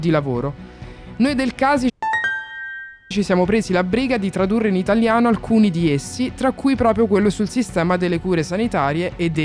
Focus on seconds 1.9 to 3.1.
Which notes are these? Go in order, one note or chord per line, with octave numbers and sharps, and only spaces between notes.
A5
A#6
G6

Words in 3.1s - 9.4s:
ci siamo presi la briga di tradurre in italiano alcuni di essi, tra cui proprio quello sul sistema delle cure sanitarie e dei